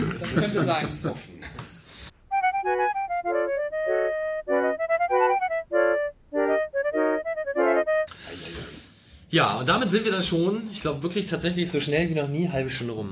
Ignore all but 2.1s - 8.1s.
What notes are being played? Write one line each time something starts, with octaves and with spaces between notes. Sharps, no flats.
G5
F#5
G5
F#4 B4 G#5
G#5
G5
F5
F4 A4 C#5 F5
D5
C#5
D5
D#5
F#4 A4 C#5
C#4 F#4 B4 D5
D#5
E5
E5
F5
F#4 B4 G5
A5
G5
F#5
E5
F4 A4 C#5 D5
D4 G4 A#4 D5
D#5
C#5
D5
D#4 F#4 A#4 C#5 D#5
E5
D#5
C#5
C#4 F4 A4 C5 D5
E5
D#5
D#5